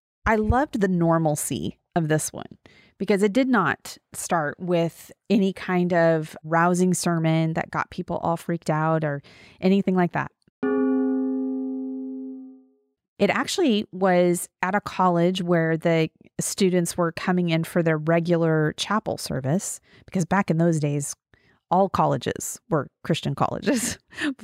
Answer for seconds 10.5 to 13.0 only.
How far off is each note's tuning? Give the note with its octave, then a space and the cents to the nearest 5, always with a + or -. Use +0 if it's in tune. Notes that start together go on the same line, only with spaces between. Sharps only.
C4 +0 G#4 +0